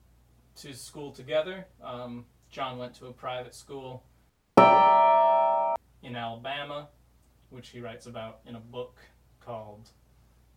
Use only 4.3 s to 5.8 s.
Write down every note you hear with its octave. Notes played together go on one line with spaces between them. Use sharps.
D5 E5 G5 A#5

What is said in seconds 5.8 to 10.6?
in Alabama, which he writes about in a book called